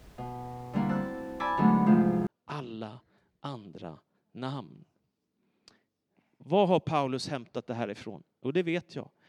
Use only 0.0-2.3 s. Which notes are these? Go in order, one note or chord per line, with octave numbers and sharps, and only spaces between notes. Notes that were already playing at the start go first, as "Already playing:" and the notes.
B2
D3 G3 A#3 E4
C4 A5 E6 F#6
D5 G#5 A5 B5 D6 E6
D3 F#3 G#3 A3 B3 D#4
G#2 C3 F3 G#3 A3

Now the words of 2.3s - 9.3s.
alla andra namn. Vad har Paulus hämtat det här ifrån? Och det vet jag.